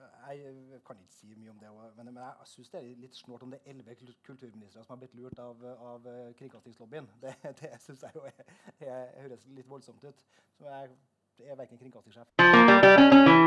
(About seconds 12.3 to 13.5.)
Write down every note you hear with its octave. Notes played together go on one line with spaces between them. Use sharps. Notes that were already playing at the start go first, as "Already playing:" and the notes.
F3
A#3
G3
G3
C#4
C#4
E3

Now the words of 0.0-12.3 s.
jeg, kan ikke si mye om det, men, men jeg syns det er litt snålt om det er elleve kulturministre som har blitt lurt av, av kringkastingslobbyen. Det, det syns jeg jo er, er, høres litt voldsomt ut. Så jeg, er verken kringkastingssjef